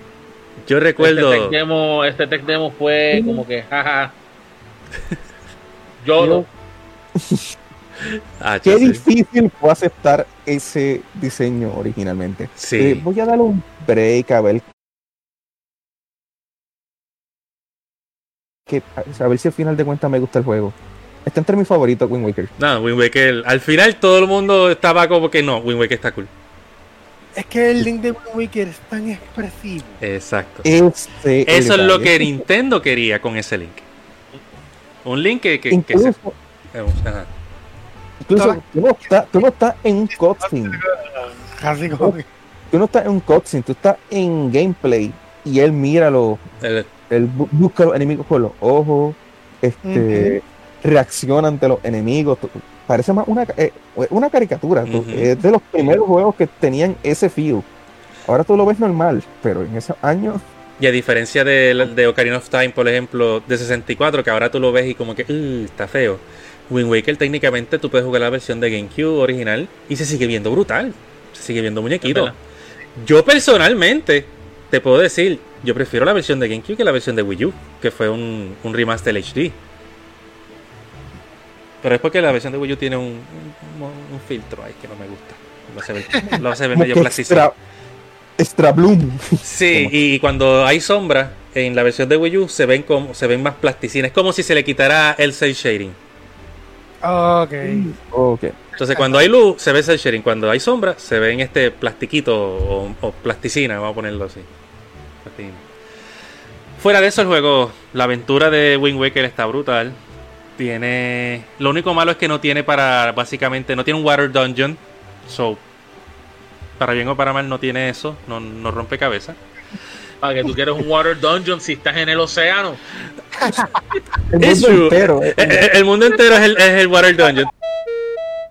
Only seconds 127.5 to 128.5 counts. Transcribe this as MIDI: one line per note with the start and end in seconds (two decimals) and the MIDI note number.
127.62 127.81 76
127.87 128.15 70
128.17 128.43 76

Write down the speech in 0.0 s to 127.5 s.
Yo recuerdo. Este tech demo, este tech demo fue como que, jaja. Yo lo. Ah, Qué sí. difícil fue aceptar ese diseño originalmente. Sí. Eh, voy a darle un break a ver. Que, a ver si al final de cuentas me gusta el juego. Está entre mis favoritos, Wind Waker. No, Wind Waker. Al final todo el mundo estaba como que no, Wind Waker está cool. Es que el link de Wind Waker es tan expresivo. Exacto. Este, Eso es lo que Nintendo quería con ese Link. Un Link que, que, se. eh, ajá. incluso tú, no estás, tú no estás en un cutscene. Que. Tú no estás en un cutscene, tú estás en gameplay. Y él mira los. El- Él bu- busca a los enemigos con los ojos. este, reacción ante los enemigos. Parece más una, eh, una caricatura. Es de los primeros juegos que tenían ese feel. Ahora tú lo ves normal, pero en esos años Y a diferencia de, de Ocarina of Time, por ejemplo, de 64, que ahora tú lo ves y como que "Uh, está feo. Wind Waker técnicamente tú puedes jugar la versión de GameCube original y se sigue viendo brutal. Se sigue viendo muñequito. Yo personalmente te puedo decir, yo prefiero la versión de GameCube que la versión de Wii U, que fue un, un remaster HD. Pero es porque la versión de Wii U tiene un, un- un filtro ahí que no me gusta. Lo hace ver, lo hace ver medio que plasticino. extra, extra bloom. Sí, y cuando hay sombra en la versión de Wii U se ven como se ven más plasticinas. Es como si se le quitara el cel shading. Ok. Ok. Entonces cuando hay luz se ve cel shading, cuando hay sombra se ve en este plastiquito o, o plasticina, vamos a ponerlo así. Fuera de eso el juego, la aventura de Wind Waker está brutal. Tiene, lo único malo es que no tiene para básicamente no tiene un water dungeon. So para bien o para mal no tiene eso, no, no rompe cabeza. Para que tú quieres un Water Dungeon si estás en el océano. El mundo entero. eh, Eh, eh, El mundo entero es el, es el Water Dungeon.